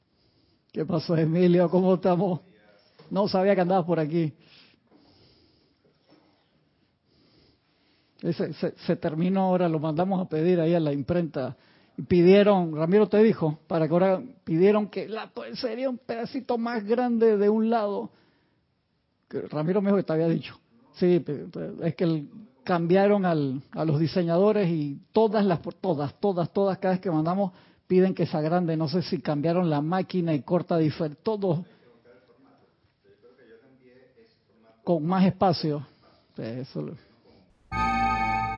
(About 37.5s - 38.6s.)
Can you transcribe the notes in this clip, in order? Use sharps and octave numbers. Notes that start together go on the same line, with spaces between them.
A#1 A2 G5 A5 D#6 C#7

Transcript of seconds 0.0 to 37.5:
¿Qué pasó, Emilio? ¿Cómo estamos? No sabía que andabas por aquí. Se, terminó ahora, lo mandamos a pedir ahí a la imprenta. Y pidieron, Ramiro te dijo, para que ahora pidieron que la sería un pedacito más grande de un lado. Que Ramiro me dijo que te había dicho. Sí, es que cambiaron al, a los diseñadores y todas las, todas, todas, todas, cada vez que mandamos piden que sea grande. No sé si cambiaron la máquina y corta diferente, todos con más espacio. Eso,